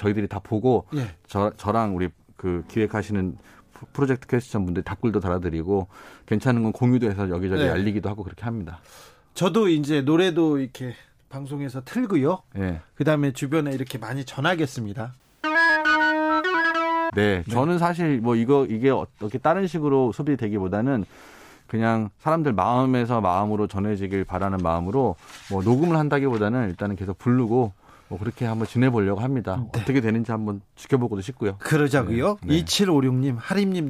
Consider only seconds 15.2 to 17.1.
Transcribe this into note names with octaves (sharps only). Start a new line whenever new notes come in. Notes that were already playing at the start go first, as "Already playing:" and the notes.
D#4
E4 G#6
D#4
D#4 F#6
F#6
E6
F#4
F#6
E4
G#6
E4
E4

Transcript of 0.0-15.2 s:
저희들이 다 보고 예. 저, 저랑 우리 그 기획하시는 프로- 프로젝트 캐스션 분들 댓글도 달아드리고 괜찮은 건 공유도 해서 여기저기 네. 알리기도 하고 그렇게 합니다. 저도 이제 노래도 이렇게 방송에서 틀고요. 예. 그다음에 주변에 이렇게 많이 전하겠습니다.